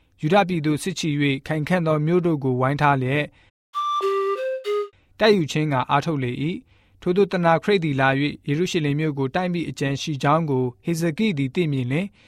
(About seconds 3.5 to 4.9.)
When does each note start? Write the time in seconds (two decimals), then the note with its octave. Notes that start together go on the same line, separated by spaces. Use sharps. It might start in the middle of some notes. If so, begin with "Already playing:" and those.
3.74 D6
4.02 G4
4.37 C5
4.65 G#4